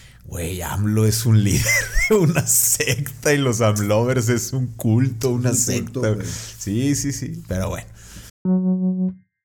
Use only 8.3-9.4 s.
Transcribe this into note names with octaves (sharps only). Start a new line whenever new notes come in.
F#3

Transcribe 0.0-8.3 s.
güey, AMLO es un líder de una secta y los AMLovers es un culto, una Un secta. culto, sí, sí, sí, pero bueno.